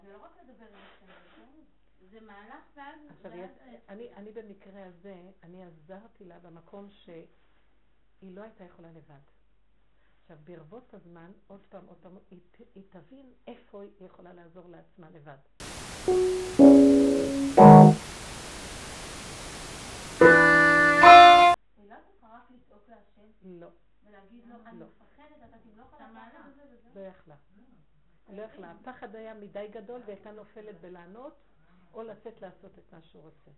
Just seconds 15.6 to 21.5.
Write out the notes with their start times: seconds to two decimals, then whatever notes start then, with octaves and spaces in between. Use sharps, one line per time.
16.08 F#4
16.59 E2 C#4
17.57 B2 D#3 F#3 G#3 F#4 A#4
20.21 E3 D4 B4
21.03 F4 C6 E6